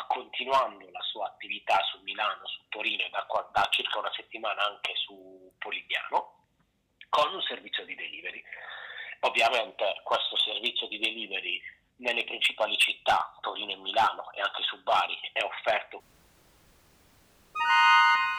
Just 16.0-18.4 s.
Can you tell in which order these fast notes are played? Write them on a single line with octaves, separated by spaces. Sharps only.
D#6 A#5 F#6 C6